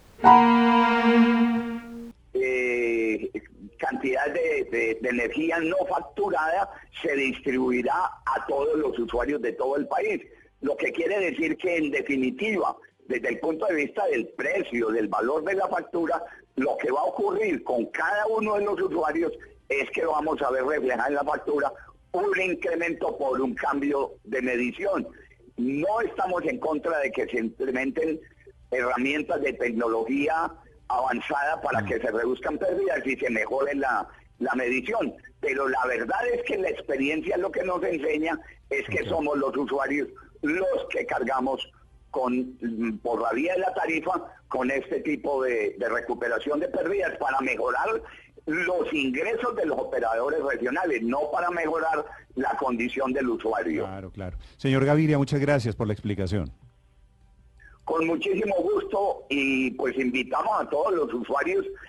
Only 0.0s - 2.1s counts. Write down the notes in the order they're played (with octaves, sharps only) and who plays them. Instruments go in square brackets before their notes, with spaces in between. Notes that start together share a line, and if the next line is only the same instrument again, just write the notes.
[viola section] A#3 [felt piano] F#5 A#5 B5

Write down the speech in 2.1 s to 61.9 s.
eh, cantidad de, energía no facturada se distribuirá a todos los usuarios de todo el país. Lo que quiere decir que en definitiva, desde el punto de vista del precio, del valor de la factura, lo que va a ocurrir con cada uno de los usuarios es que vamos a ver reflejada en la factura un incremento por un cambio de medición. No estamos en contra de que se implementen herramientas de tecnología avanzada para mm. que se reduzcan pérdidas y se mejore la, medición. Pero la verdad es que la experiencia lo que nos enseña es que somos los usuarios los que cargamos con por la vía de la tarifa con este tipo de, de recuperación de pérdidas para mejorar los ingresos de los operadores regionales, no para mejorar la condición del usuario. Claro, claro. Señor Gaviria, muchas gracias por la explicación. Con muchísimo gusto y pues invitamos a todos los usuarios